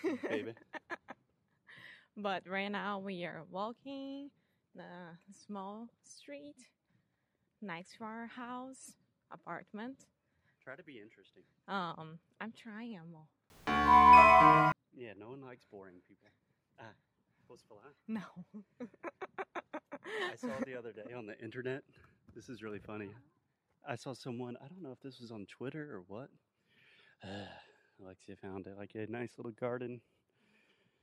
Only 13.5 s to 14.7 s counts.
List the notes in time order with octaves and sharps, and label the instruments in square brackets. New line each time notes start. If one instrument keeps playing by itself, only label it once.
[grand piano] D2
[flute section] F#5 B5 C6
[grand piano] E5 D6 D#7
D#3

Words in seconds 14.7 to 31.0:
Yeah, no one likes boring people. Ah, posso falar? No. I saw the other day on the internet. This is really funny. I saw someone, I don't know if this was on Twitter or what. Alexia found it, like a nice little garden.